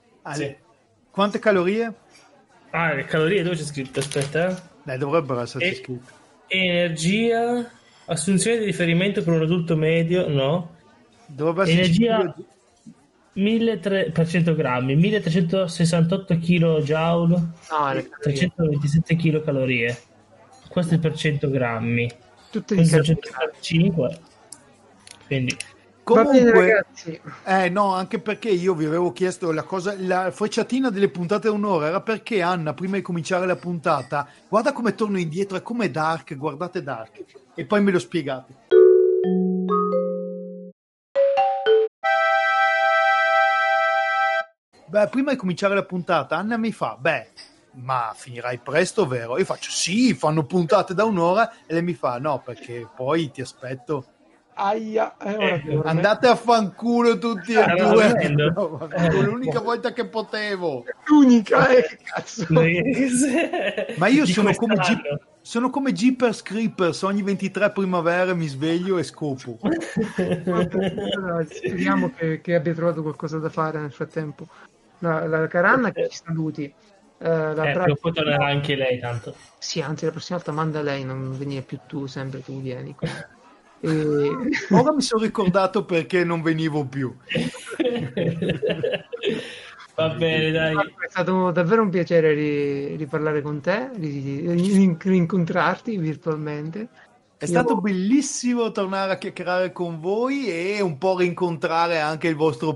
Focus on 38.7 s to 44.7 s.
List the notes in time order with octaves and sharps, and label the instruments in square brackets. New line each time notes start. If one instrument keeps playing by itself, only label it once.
[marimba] F#4 G4 A4 B4
F#3
G#4 C#6 D#6
C5
[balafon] C#5
G5
A4
[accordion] E5 G5